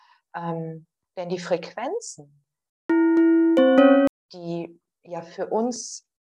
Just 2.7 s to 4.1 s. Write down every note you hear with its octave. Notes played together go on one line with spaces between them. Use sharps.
E4
E4
C4 C5
C#4 C#5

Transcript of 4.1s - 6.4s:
die ja für uns,